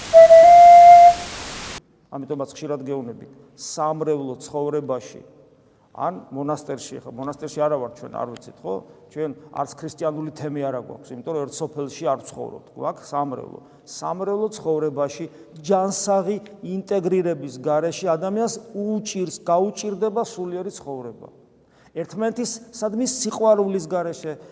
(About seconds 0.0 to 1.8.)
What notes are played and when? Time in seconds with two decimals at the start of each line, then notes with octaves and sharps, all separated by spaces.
0.14 E5
0.29 E5
0.44 F5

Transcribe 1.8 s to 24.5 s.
ამიტომაც ხშირად გეუბნებით სამრევლო ცხოვრებაში ან მონასტერში ხო მონასტერში არა ვარ ჩვენ არ ვიცით ხო? ჩვენ არც ქრისტიანული თემი არა გვაქვს იმიტომ რომ ერთ სოფელში არ ცხოვრობთ გვაქვს სამრევლო. სამრევლო ცხოვრებაში ჯანსაღი ინტეგრირების გარეშე ადამიანს უჭირს გაუჭირდება სულიერი ცხოვრება. ერთმანეთის სადმი სიყვარულის გარეშე